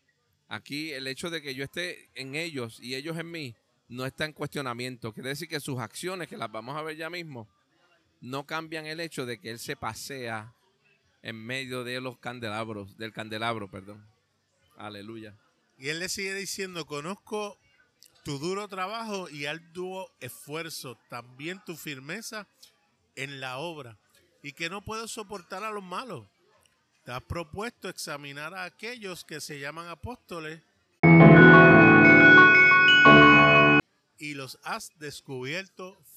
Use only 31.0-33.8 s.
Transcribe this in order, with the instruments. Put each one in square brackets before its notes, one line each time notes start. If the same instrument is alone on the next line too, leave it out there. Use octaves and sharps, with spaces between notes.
[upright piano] E2 E3 [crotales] C#7
[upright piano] D2 D3 [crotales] C#7
[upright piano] B2 [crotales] F#6
[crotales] C#6
[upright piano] A2 [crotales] C#6
[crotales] C#6
C#7
F#6
C#6
C#7
C#6
F#7
[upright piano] D2 D3 [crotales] C#6
[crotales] C#6
C#6
C#6